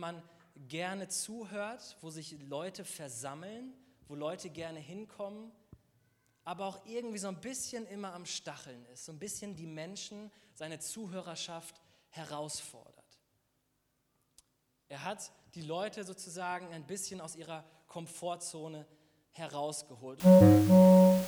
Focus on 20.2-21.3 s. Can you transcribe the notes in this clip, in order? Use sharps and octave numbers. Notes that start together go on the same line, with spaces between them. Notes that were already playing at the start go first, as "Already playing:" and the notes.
F#3
G#2
F#3